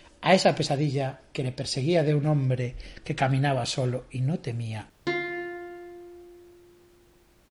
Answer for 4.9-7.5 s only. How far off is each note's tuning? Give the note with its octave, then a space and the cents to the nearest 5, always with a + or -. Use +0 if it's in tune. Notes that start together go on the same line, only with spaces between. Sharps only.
F4 +5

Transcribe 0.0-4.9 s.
a esa pesadilla que le perseguía de un hombre que caminaba solo y no temía